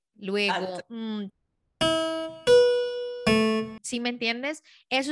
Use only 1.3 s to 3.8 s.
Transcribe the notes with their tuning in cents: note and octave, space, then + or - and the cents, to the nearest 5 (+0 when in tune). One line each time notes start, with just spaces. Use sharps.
E4 -35
B4 -20
A3 -5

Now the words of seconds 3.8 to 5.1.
si me entiendes, eso